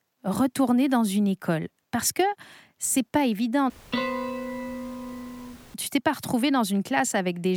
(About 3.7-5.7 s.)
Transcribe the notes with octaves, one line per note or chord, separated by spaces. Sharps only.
B3 B4 C5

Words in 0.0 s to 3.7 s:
retourner dans une école Parce que c'est pas évident.